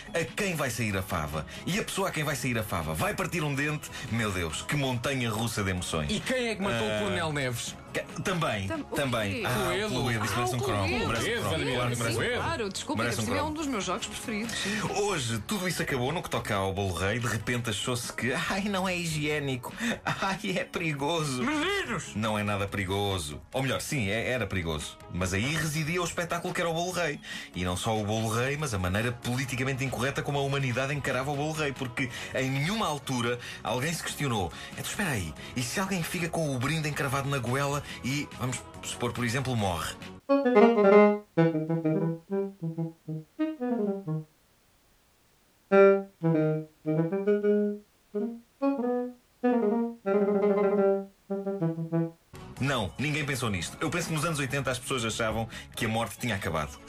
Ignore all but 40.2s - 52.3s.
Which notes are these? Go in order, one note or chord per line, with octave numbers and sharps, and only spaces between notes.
C#4
B3
G#3
A#3
G#3
G3
G#3
E3
D#3
E3
D#3
G3
E3
G3
E3
E3
D#3
D#4
B3
A#3
G#3
G3
D#3
G3
E3
D#3
D#3
E3
G3
G#3
G#3
G#3
A#3
C#4
A#3
B3
B3
A#3
G#3
A#3
G3
G#3
G3
G#3
G3
G#3
G3
G#3
G3
G#3
G3
G3
G3
E3
E3
E3